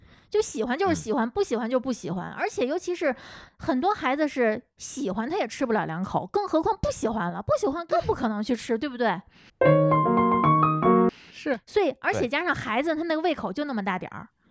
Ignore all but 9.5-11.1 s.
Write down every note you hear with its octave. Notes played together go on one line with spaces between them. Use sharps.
C5
D#3 C#5
C6
F#3 A#3
C6
C6
D#3 C#6
D#6
F#3 A#3 C#6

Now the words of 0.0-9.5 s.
就喜欢就是嗯喜欢，不喜欢就不喜欢，而且尤其是很多孩子是喜欢他也吃不了两口，更何况不喜欢了，不喜欢更不可能去吃，对不对？